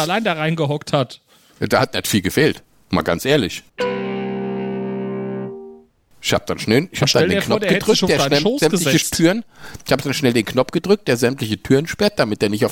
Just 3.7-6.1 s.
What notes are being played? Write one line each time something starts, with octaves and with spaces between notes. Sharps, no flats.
C3 G3 A#3 G4 B4 B5 F#6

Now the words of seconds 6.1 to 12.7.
Ich habe dann schnell, ich habe dann den dir vor, Knopf der gedrückt, der schnell sämtliche gesetzt. Türen. Ich habe dann schnell den Knopf gedrückt, der sämtliche Türen sperrt, damit der nicht auf